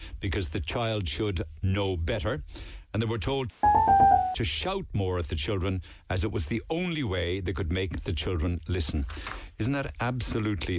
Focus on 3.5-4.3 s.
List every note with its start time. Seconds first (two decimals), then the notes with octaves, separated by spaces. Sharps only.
3.63 G#5
3.75 A5
3.88 G5
4.00 G5
4.11 F#5